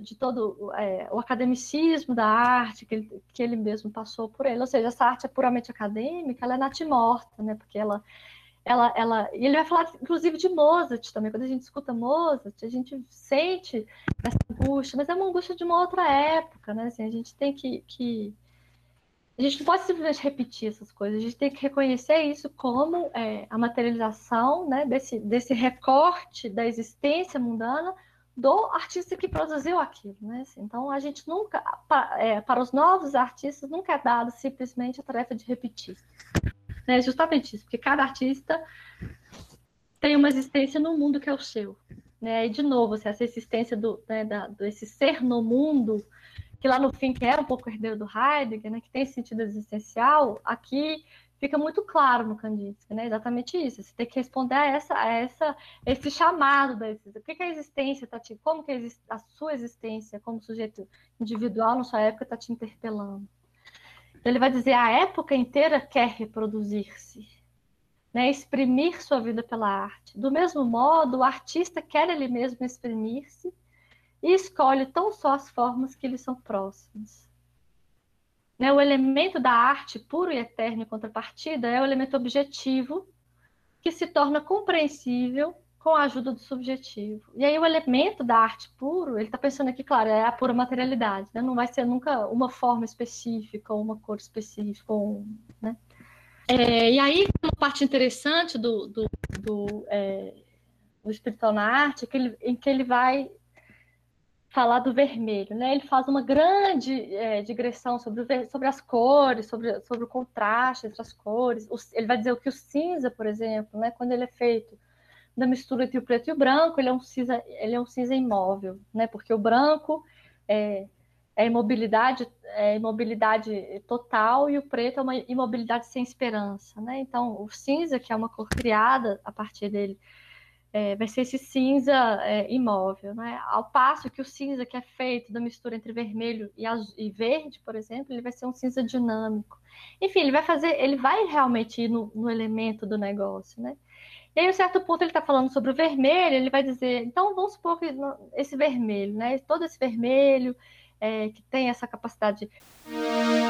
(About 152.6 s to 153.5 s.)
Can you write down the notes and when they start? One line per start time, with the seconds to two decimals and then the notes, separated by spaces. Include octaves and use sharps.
152.84 A#3 D#4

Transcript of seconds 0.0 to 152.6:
de todo é, o academicismo da arte, que ele, que ele mesmo passou por ele. Ou seja, essa arte é puramente acadêmica, ela é natimorta, né? Porque ela, ela, ela. E ele vai falar, inclusive, de Mozart também. Quando a gente escuta Mozart, a gente sente essa angústia, mas é uma angústia de uma outra época, né? Assim, a gente tem que, que a gente não pode simplesmente repetir essas coisas, a gente tem que reconhecer isso como é, a materialização né, desse, desse recorte da existência mundana do artista que produziu aquilo. Né? Assim, então, a gente nunca, para, é, para os novos artistas, nunca é dado simplesmente a tarefa de repetir. Né? Justamente isso, porque cada artista tem uma existência no mundo que é o seu. Né? E, de novo, assim, essa existência do, né, da, desse ser no mundo que lá no fim que é um pouco herdeiro do Heidegger, né, que tem sentido existencial, aqui fica muito claro no Kandinsky, né, exatamente isso, você tem que responder a essa, a essa esse chamado da existência, o que, que a existência está te, como que a, a sua existência como sujeito individual na sua época está te interpelando. Então ele vai dizer, a época inteira quer reproduzir-se, né, exprimir sua vida pela arte. Do mesmo modo, o artista quer ele mesmo exprimir-se, e escolhe tão só as formas que lhe são próximas. Né, o elemento da arte puro e eterno em contrapartida é o elemento objetivo que se torna compreensível com a ajuda do subjetivo. E aí o elemento da arte puro, ele está pensando aqui, claro, é a pura materialidade, né? não vai ser nunca uma forma específica ou uma cor específica, ou, né? É, e aí uma parte interessante do, do, do, é, do espiritual na arte é que ele, em que ele vai falar do vermelho, né? Ele faz uma grande é, digressão sobre, o, sobre as cores, sobre, sobre o contraste entre as cores. O, ele vai dizer que o cinza, por exemplo, né? Quando ele é feito da mistura entre o preto e o branco, ele é um cinza, ele é um cinza imóvel, né? Porque o branco é, é imobilidade, é imobilidade total e o preto é uma imobilidade sem esperança, né? Então, o cinza, que é uma cor criada a partir dele, é, vai ser esse cinza é, imóvel, né? Ao passo que o cinza que é feito da mistura entre vermelho e, azul, e, verde, por exemplo, ele vai ser um cinza dinâmico. Enfim, ele vai fazer, ele vai realmente ir no, no elemento do negócio, né? E aí, a um certo ponto, ele está falando sobre o vermelho, ele vai dizer, então vamos supor que esse vermelho, né? Todo esse vermelho é, que tem essa capacidade,